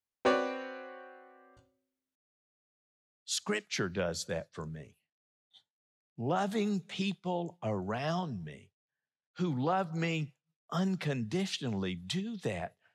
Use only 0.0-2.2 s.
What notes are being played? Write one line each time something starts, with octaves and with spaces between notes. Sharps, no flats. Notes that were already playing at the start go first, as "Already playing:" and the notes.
C4 F#4 B4 C#5 D5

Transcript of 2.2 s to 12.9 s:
Scripture does that for me loving people around me who love me unconditionally do that